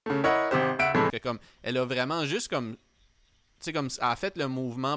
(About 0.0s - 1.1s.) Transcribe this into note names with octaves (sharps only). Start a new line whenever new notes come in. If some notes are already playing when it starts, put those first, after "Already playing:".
C#3 A3
E4 A#4 C#5 D#5 F#5
G#1 C3 G4 C5
C#2 E5 F#5 D7
A2 C3 E3 F3 G#3 A3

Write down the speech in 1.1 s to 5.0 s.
que, comme. Elle a vraiment juste comme. Tu sais, comme. Elle a fait le mouvement